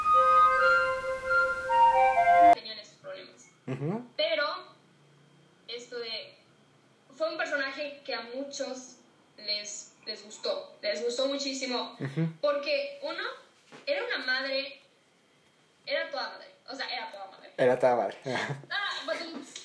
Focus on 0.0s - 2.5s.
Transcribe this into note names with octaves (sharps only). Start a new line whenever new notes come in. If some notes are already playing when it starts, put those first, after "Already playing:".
Already playing: D#6
C5
G6
C5 F6
C5
F6
C5
A#5
A#5
C5 G5
F5
D#4